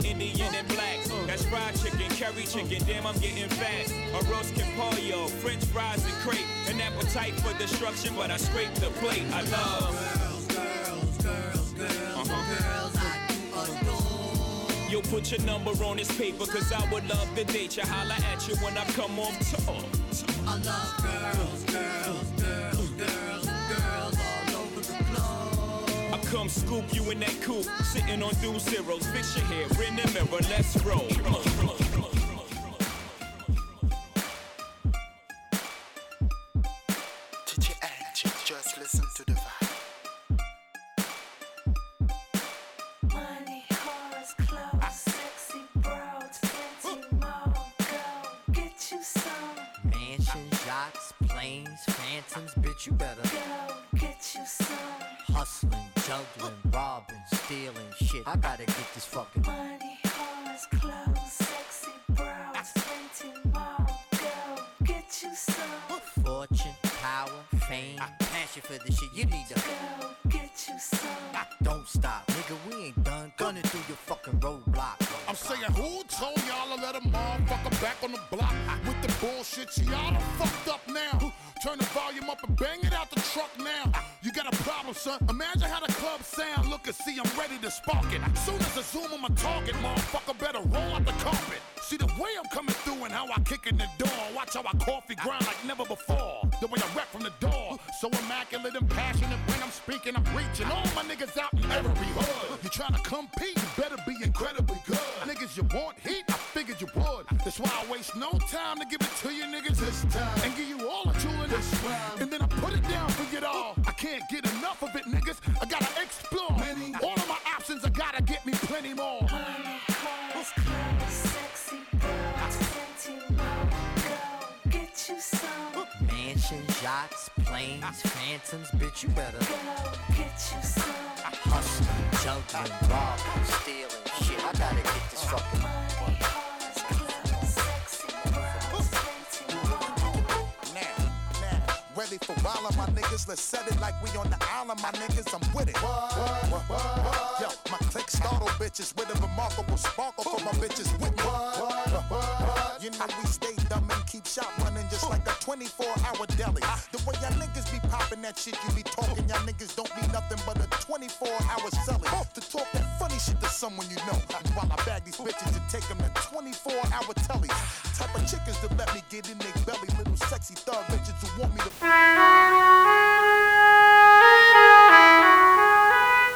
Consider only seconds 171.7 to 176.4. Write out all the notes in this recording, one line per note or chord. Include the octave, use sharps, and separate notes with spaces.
E4
F#4
F#4
G#4
G#4
A#4
G#4
E4
F#4
G#4
B4